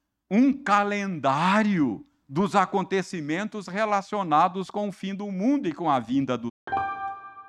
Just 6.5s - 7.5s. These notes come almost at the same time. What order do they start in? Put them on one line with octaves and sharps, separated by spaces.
G6 G5 D6